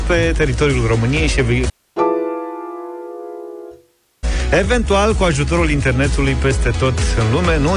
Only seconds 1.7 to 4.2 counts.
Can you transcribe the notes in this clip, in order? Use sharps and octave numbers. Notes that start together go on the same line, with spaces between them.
E4 F4 G#4 B4 A5 D6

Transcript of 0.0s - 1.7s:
pe teritoriul României Și